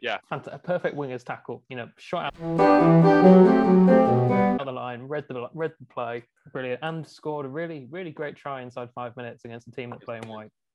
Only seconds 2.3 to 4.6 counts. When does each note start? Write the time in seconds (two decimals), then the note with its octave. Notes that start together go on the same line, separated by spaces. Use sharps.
2.37 E3
2.58 B3 D4 G4
2.79 E3
3.00 B3 D4 G4
3.22 F#3
3.43 A3 C4 G4
3.64 F#3
3.86 A3 C4 G4
4.07 B2
4.28 G3 B3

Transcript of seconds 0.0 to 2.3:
Yeah, a perfect winger's tackle. You know, shot yeah.